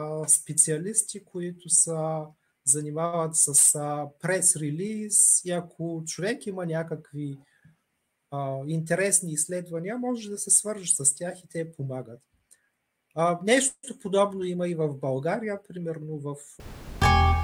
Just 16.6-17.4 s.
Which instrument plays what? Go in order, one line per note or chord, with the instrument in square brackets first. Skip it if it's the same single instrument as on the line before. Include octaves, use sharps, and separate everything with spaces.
[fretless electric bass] E1 [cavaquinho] G4 G#5 C#6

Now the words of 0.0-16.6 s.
специалисти, които са занимават с прес-релиз и ако човек има някакви а, интересни изследвания, може да се свържи с тях и те помагат. Нещо подобно има и в България, примерно в